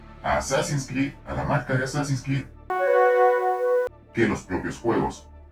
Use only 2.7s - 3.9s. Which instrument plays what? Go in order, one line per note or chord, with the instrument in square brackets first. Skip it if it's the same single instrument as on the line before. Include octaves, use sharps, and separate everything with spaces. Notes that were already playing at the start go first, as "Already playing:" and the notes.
Already playing: [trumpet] F#4
[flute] C#5
B4
B4